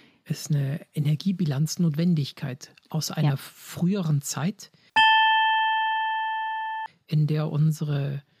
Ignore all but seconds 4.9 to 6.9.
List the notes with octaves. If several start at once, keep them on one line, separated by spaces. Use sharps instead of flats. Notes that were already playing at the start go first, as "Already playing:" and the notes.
A5 A6 E7 G7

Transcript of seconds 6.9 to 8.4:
in der unsere